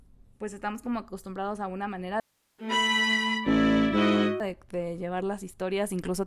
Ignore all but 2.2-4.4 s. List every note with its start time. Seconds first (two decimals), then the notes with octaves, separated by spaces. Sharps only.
2.64 A3 B5
3.46 A1 E4 D5
3.93 G#2 E4 F#4 D#5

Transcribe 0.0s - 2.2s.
pues estamos como acostumbrados a una manera